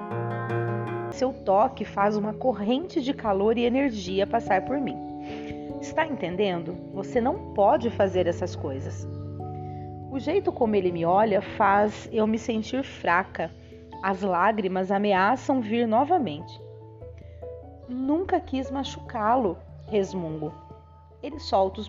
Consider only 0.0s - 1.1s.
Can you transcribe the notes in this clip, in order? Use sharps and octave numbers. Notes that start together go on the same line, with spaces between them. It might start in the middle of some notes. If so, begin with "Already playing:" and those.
Already playing: F3 G#3 C4
A#2
C4
A#2
G#3
A#2